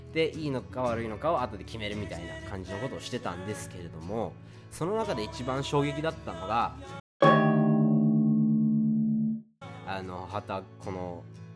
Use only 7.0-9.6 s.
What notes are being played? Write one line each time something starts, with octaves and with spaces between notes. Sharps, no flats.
D2 D#3 G4 C#5